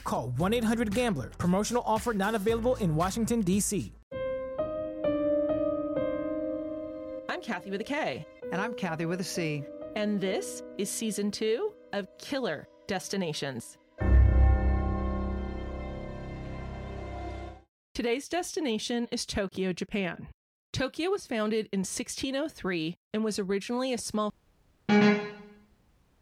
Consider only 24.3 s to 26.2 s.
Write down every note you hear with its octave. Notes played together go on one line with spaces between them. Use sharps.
G#3
G#3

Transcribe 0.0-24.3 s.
Call 1 800 Gambler. Promotional offer not available in Washington, D.C. I'm Kathy with a K. And I'm Kathy with a C. And this is season two of Killer Destinations. Today's destination is Tokyo, Japan. Tokyo was founded in 1603 and was originally a small